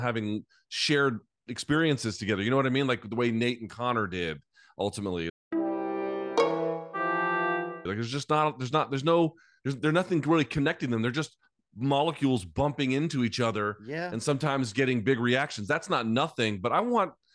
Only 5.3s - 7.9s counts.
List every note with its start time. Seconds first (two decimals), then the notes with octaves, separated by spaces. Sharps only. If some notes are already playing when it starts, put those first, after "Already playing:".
5.52 F#2 C3 G3 E4
6.37 E3 A#4 C#5
6.94 E3 F3 G4